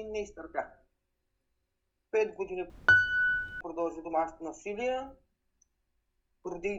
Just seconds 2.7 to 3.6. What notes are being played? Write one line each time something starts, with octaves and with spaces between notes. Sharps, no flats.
F#6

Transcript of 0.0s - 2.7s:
не изтърпях. Пет години